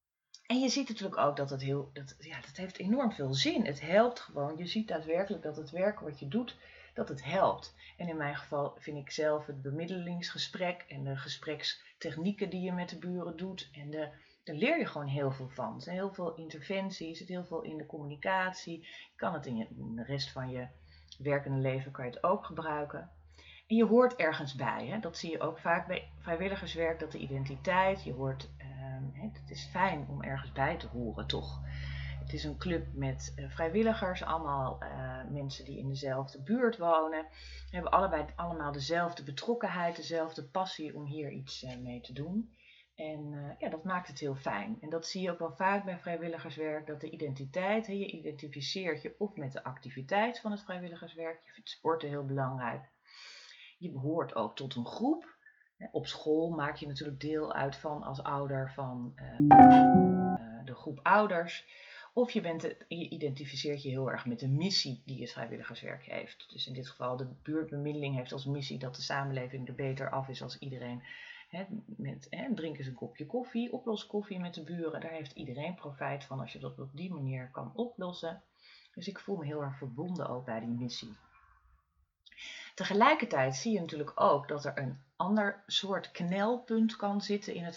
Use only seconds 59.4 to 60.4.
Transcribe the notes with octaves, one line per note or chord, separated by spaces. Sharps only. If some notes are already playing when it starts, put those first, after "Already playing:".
Already playing: D3
G5
C4 F#5
F#3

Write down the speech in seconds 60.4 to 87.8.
de groep ouders. Of je, bent, je identificeert je heel erg met de missie die je vrijwilligerswerk heeft. Dus in dit geval de buurtbemiddeling heeft als missie dat de samenleving er beter af is als iedereen. Met, hè, drink eens een kopje koffie, oplos koffie met de buren. Daar heeft iedereen profijt van als je dat op die manier kan oplossen. Dus ik voel me heel erg verbonden ook bij die missie. Tegelijkertijd zie je natuurlijk ook dat er een ander soort knelpunt kan zitten in het